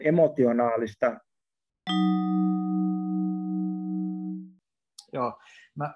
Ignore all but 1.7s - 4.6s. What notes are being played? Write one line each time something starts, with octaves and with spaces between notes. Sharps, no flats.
F#3 D#4